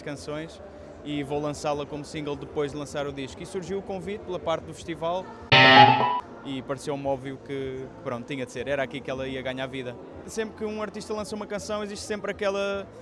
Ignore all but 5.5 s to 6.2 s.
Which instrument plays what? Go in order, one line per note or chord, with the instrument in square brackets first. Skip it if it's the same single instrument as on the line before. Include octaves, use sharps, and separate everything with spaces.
[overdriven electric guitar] C3 [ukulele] D5
[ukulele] E5
G#5
A5
B5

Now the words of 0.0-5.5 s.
canções e vou lançá-la como single depois de lançar o disco. E surgiu o convite pela parte do festival,